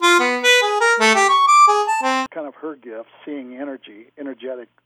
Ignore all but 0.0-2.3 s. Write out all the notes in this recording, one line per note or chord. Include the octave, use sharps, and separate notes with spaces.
F4
B3
B4
G#4
A#4
A3
G4
C#6
D6
G#4
A5
C4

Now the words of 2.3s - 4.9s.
kind of her gift, seeing energy, energetic